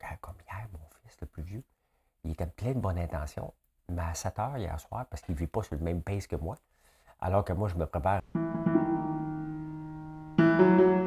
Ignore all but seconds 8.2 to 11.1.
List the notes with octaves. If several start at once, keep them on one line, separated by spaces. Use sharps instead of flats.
E3
E3
E3
D#3
E3
F#3
F#3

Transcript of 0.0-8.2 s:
comme hier, mon fils, le plus vieux, il était plein de bonnes intentions. Mais à 7 heures hier soir, parce qu'il ne vit pas sur le même pace que moi, alors que moi, je me prépare